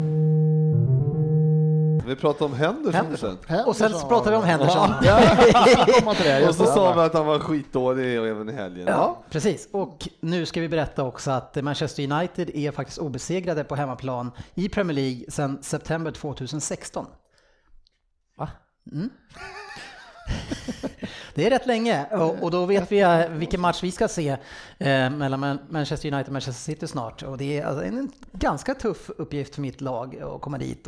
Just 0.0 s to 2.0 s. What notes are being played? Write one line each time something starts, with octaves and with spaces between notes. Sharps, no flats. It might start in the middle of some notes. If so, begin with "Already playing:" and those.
Already playing: D#3
A#2
C3
D3
D#3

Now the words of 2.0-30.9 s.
Vi pratade om Henderson, Henderson. sen. Och sen så pratade vi om Henderson. Ja, det. Och så sa vi att han var skitdålig och även i helgen. Ja, precis. Och nu ska vi berätta också att Manchester United är faktiskt obesegrade på hemmaplan i Premier League sedan september 2016. Va? Det är rätt länge och, och då vet vi eh, vilken match vi ska se eh, mellan Man- Manchester United och Manchester City snart. Och det är alltså en ganska tuff uppgift för mitt lag att komma dit